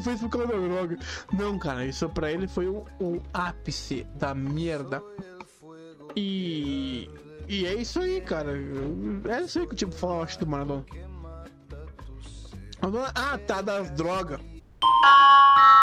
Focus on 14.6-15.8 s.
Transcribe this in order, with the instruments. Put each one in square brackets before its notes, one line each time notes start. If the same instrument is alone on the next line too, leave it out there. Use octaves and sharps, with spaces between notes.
[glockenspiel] A#5 C6 G7
G#5 C#6 F6 G#6 F7 F#7
E6 A#6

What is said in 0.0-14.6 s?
fez por causa da droga. Não, cara, isso pra ele foi o, o ápice da merda. E. E é isso aí, cara. É isso aí que eu tipo falar, eu acho, do Maradona. Ah, tá, das drogas.